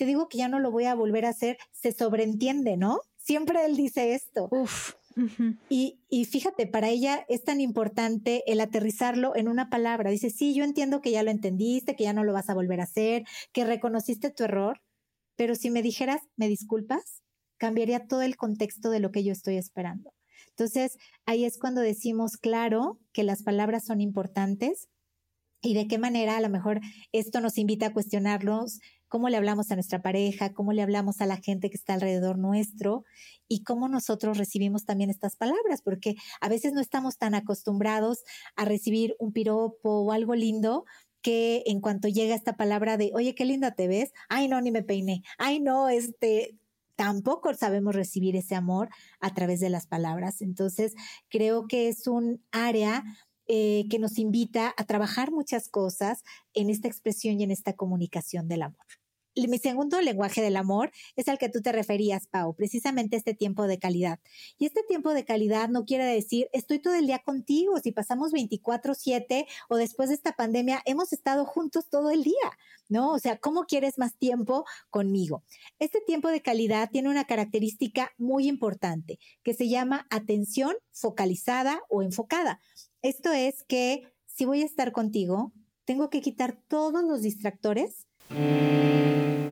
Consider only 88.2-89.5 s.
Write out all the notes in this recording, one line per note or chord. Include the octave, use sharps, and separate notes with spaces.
D3 D#3 C4